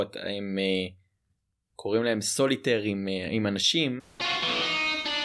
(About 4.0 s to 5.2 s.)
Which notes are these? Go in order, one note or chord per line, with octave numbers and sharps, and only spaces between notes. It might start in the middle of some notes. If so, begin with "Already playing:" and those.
F4 F#4
B1 E3
D#4
D4 D5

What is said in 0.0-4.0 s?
הם אה, קוראים להם סוליטר עם, אה, עם אנשים